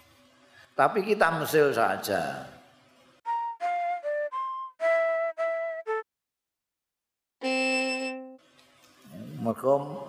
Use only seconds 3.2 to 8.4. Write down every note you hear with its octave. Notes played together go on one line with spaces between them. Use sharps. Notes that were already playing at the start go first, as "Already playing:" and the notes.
A#5
F5
D5
C6
E5
E5
A4
C4 E7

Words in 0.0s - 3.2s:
Tapi kita mesil saja.